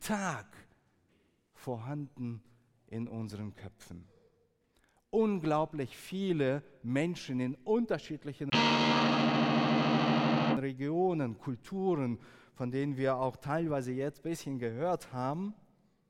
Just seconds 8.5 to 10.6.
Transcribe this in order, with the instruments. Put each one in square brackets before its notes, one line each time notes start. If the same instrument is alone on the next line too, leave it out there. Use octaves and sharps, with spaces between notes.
[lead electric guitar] D2 A#3